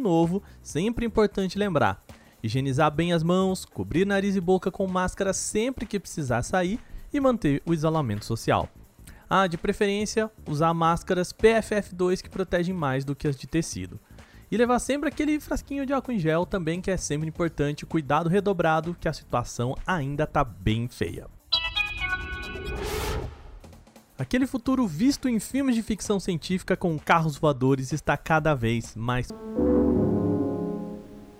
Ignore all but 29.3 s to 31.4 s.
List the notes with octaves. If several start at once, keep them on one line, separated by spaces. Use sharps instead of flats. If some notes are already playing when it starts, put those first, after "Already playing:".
Already playing: A3
D2 D3 F#3 B3
B3
G#3
F#3
G#2 F3 G#3
D4
F3 C#4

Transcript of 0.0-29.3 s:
novo, sempre importante lembrar. Higienizar bem as mãos, cobrir nariz e boca com máscara sempre que precisar sair e manter o isolamento social. Ah, de preferência, usar máscaras PFF2 que protegem mais do que as de tecido. E levar sempre aquele frasquinho de álcool em gel também, que é sempre importante, cuidado redobrado, que a situação ainda tá bem feia. Aquele futuro visto em filmes de ficção científica com carros voadores está cada vez mais